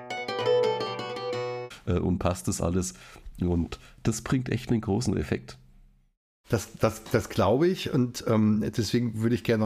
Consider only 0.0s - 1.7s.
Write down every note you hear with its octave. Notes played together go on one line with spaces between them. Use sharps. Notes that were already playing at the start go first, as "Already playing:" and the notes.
Already playing: B2
F#5
B3
G4
B2 B4
A4
G3 A4
G4
B2
F#4
B3
G4
B2 F#4